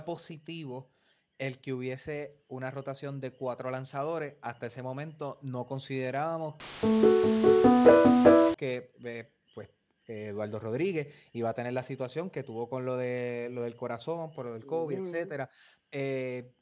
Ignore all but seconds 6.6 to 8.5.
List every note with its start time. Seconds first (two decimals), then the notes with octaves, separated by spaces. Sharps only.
6.83 A3
7.03 F#4 A4
7.24 A3
7.44 F#4 A4
7.64 B3
7.85 E4 B4 D5
8.05 B3
8.25 E4 B4 D5